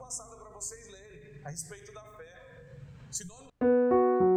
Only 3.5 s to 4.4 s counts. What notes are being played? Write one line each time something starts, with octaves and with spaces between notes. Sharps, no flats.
B3
F#4
F#3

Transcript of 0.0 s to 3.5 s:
passada para vocês lerem a respeito da fé. Sinônimo